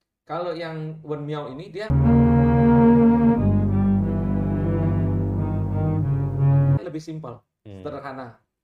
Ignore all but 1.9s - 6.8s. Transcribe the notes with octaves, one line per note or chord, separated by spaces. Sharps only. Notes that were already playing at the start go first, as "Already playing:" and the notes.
Already playing: D#2 C#3
A#3
G1 G2 G#3
G3
E3
D#3
D#3
G1 G2 C#3
C#3